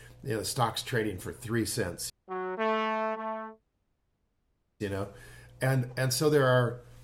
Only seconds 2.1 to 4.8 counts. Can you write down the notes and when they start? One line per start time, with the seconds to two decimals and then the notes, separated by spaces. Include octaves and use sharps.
2.28 F#3
2.58 A3
3.16 A3